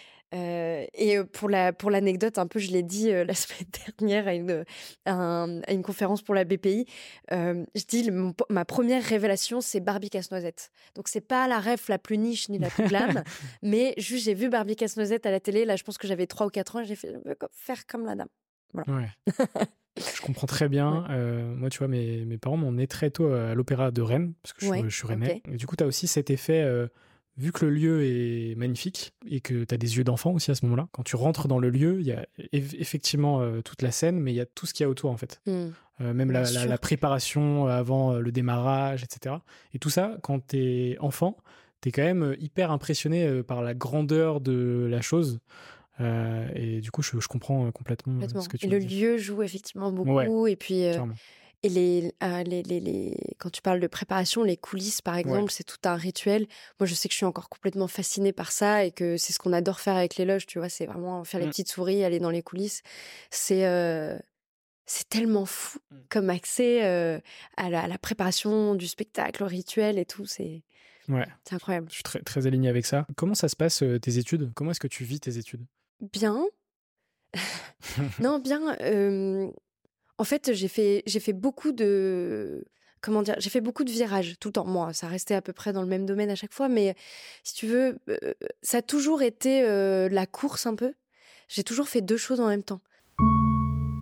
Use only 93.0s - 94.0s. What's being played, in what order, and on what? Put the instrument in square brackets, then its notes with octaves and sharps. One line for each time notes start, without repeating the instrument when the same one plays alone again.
[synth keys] D#2 C#3 A3 C#6